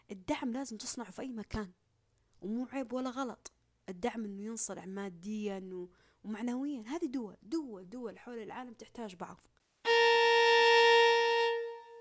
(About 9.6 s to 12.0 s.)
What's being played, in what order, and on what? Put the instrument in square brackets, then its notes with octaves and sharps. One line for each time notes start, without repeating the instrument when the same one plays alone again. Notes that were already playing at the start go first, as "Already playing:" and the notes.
[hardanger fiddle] A#4 A5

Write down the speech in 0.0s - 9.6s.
الدعم لازم تصنعه في أي مكان ومو عيب ولا غلط. الدعم إنه ينصنع ماديا ومعنويا. هذه دول دول دول حول العالم تحتاج بعض